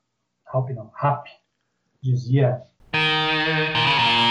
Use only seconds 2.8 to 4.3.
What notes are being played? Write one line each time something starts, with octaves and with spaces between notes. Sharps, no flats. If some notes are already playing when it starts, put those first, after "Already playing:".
D#3
A#2
C#3
A#2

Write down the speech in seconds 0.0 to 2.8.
Halp não, Rapp, dizia